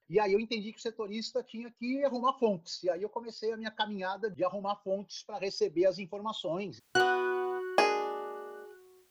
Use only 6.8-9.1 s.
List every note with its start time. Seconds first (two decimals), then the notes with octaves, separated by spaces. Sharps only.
6.95 E3 B3 F#4 F#6
7.78 G#3 A#3 D4 G#4